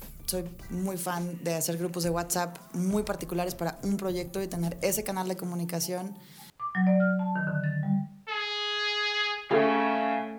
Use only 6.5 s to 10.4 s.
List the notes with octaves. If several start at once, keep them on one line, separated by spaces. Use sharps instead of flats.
D6
F#3
D5
F6
A5
D#3
D3
A6
G3
G#4
A3 C#4 G#4 A4 C#5 E5 F5 G#5